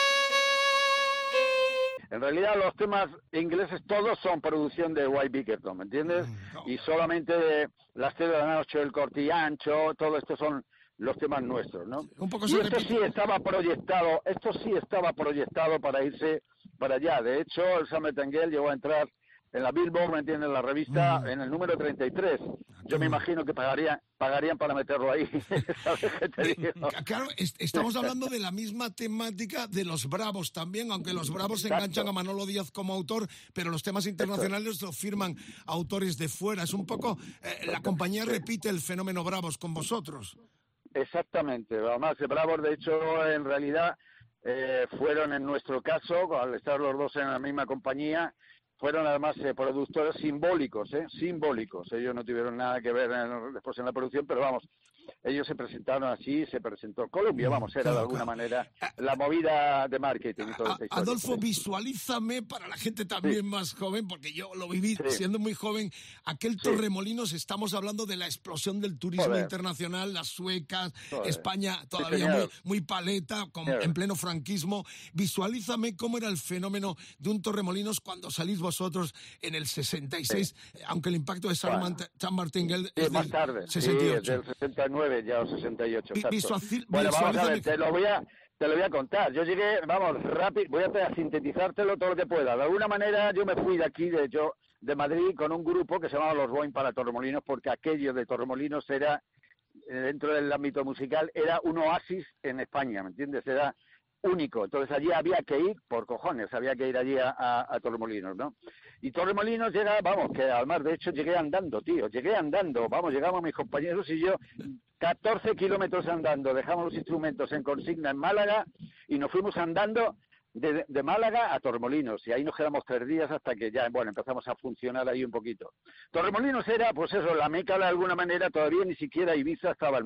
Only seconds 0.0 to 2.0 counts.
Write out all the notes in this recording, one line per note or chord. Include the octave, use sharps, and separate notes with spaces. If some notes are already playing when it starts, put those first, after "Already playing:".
Already playing: C#5
C#5
C5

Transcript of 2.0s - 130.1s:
En realidad los temas ingleses todos son producción de White Bickerton, ¿me entiendes? Mm, Y solamente las tres de la noche, el cortillancho, todo esto son los temas nuestros, ¿no? Un poco y esto sí estaba proyectado, esto sí estaba proyectado para irse para allá. De hecho, el Summer Tanguel llegó a entrar en la Billboard, ¿me entiendes? En la revista, en el número 33. Yo me imagino que pagarían, pagarían para meterlo ahí. ¿Sabes qué te digo? Claro, est- estamos hablando de la misma temática de los Bravos también, aunque los Bravos Exacto. enganchan a Manolo Díaz como autor, pero los temas internacionales lo firman autores de fuera. Es un poco, eh, la compañía repite el fenómeno Bravos con vosotros. Exactamente. Además, Bravos, de hecho, en realidad eh, fueron en nuestro caso, al estar los dos en la misma compañía, fueron además eh, productores simbólicos, ¿eh? simbólicos. Ellos no tuvieron nada que ver en- después en la producción, pero vamos, ellos se presentaron así, se presentó Colombia, vamos, era de Claro, alguna claro. manera la movida de marketing y toda A- esta historia. Adolfo, visualízame para la gente también Sí. más joven, porque yo lo viví Sí. siendo muy joven. Aquel Torremolinos, estamos hablando de la explosión del turismo Joder. internacional, las suecas, Joder. España todavía muy, muy paleta, con- en pleno franquismo. Visualízame cómo era el fenómeno de un Torremolinos cuando salís vosotros en el 66, eh, aunque el impacto de San, Bueno. Martín Sí, más tarde. 68. Sí, del 69 ya o 68. Vi- exacto. visuaci- bueno, vamos a ver, te lo voy a te lo voy a contar. Yo llegué, vamos, rápido, voy a sintetizártelo todo lo que pueda. De alguna manera yo me fui de aquí, de yo de Madrid, con un grupo que se llamaba Los Boing para Torremolinos, porque aquello de Torremolinos era, eh, dentro del ámbito musical, era un oasis en España, ¿me entiendes? Era único. Entonces allí había que ir, por cojones, había que ir allí a, a- a Torremolinos, ¿no? Y Torremolinos llega, vamos, que además de hecho llegué andando, tío, llegué andando, vamos, llegamos mis compañeros y yo 14 kilómetros andando, dejamos los instrumentos en consigna en Málaga y nos fuimos andando de, de Málaga a Torremolinos y ahí nos quedamos tres días hasta que ya, bueno, empezamos a funcionar ahí un poquito. Torremolinos era, pues eso, la meca de alguna manera, todavía ni siquiera Ibiza estaba en